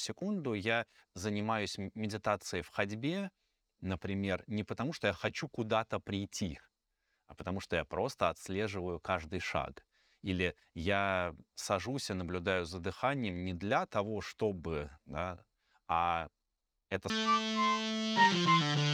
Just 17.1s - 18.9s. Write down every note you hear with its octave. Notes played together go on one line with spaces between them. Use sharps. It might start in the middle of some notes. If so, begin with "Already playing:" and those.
Already playing: A3
D6
C6
G3 A#5
F3
E3 C6
D3
D3